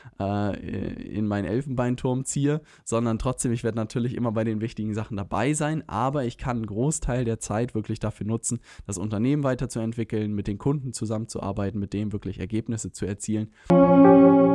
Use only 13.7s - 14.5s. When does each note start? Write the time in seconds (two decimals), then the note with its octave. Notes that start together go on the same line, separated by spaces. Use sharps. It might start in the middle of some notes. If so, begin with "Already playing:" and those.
Already playing: F3 C#4 C5
14.05 G4